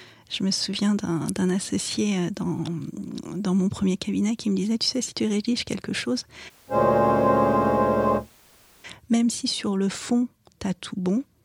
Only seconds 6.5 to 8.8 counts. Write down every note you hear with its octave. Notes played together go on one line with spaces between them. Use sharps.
D2 A#2 G#3 C#4 C5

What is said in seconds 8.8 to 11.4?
même si sur le fond, tu as tout bon,